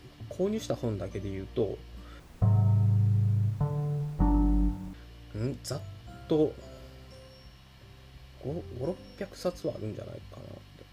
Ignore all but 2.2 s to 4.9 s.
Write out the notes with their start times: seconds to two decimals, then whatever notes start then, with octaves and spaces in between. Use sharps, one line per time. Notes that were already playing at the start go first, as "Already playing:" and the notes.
2.42 G#2 C3 F#3
3.61 D3
4.19 G1 F#3 D4